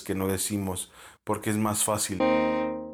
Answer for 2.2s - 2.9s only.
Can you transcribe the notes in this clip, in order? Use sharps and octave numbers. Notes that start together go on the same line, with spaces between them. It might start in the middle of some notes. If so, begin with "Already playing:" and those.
Already playing: D#2 D#3 C4 D#4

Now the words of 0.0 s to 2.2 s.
que no decimos porque es más fácil